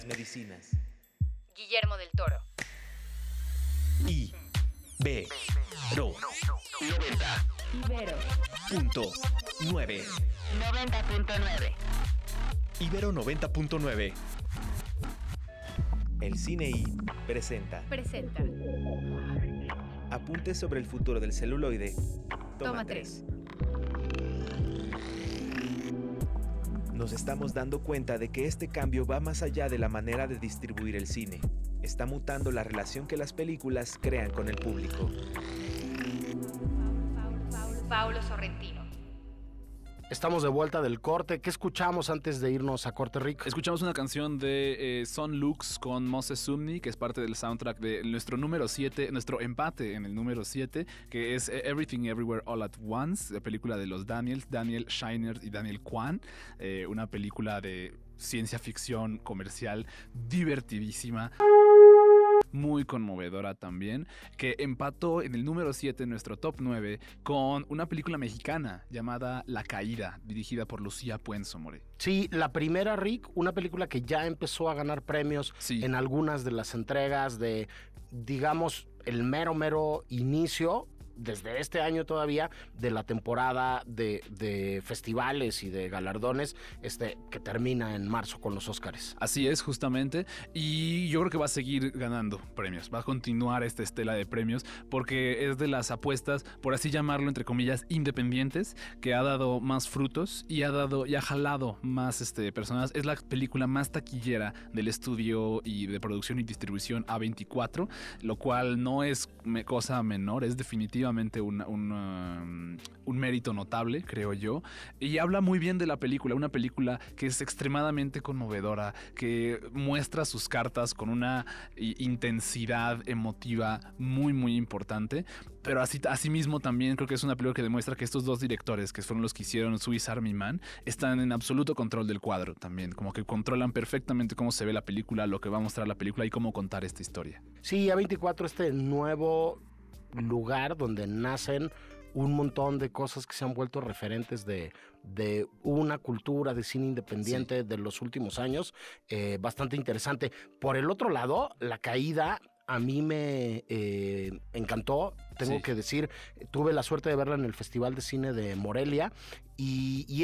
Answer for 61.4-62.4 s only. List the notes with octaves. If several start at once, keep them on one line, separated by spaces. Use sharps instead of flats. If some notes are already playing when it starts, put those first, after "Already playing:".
Already playing: G#4